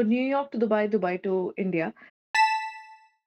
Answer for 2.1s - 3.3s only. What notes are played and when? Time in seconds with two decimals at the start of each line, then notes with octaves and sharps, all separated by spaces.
2.35 A5 B6 E7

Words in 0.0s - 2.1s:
New York to Dubai Dubai to India